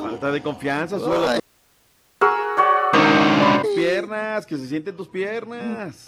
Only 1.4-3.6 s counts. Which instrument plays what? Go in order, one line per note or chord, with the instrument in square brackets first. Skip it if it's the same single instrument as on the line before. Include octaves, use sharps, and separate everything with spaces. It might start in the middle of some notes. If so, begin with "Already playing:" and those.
[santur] F#4 A#4 E6 [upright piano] G#4
[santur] F#4 C#5 D5
[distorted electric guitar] C#2 D3 [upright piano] D#3 A#4 D#6 [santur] C5
[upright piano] D5 B5 C6